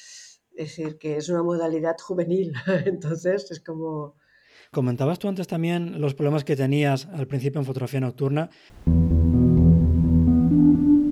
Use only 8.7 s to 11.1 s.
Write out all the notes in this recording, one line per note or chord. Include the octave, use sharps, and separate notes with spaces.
E2
E2
B2
E2
E2
E2
B3
D4
D4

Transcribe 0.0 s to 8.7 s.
Es decir, que es una modalidad juvenil, entonces es como... Comentabas tú antes también los problemas que tenías al principio en fotografía nocturna